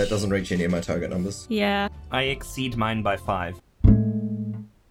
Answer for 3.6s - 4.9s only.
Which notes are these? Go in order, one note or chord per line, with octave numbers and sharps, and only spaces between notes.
A2 G#3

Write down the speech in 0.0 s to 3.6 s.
That doesn't reach any of my target numbers. Yeah. I exceed mine by five.